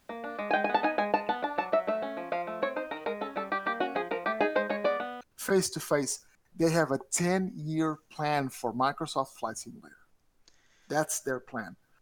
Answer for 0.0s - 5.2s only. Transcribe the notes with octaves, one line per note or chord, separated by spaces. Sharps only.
A#3
D4
G#3
G#5
G#3 G5
G#5
B3
A5
D#4 G#5
G#3 G#5
G#3 A5
B3 A5
D4 A5
F#3 A5
F#3 E5
A3 E5
C#4
F3
F3 F5
A3
C4 C#5
D#4 C5
D#3 A#4
G#3 A#4
C#4 A4
G3 A4
G3 G4
A#3 G4
C#4 F#4
F3 G#4
F3 A#4
A3 G4
D#4 G#4
G#3 C5
G#3 C#5
B3 D5
B3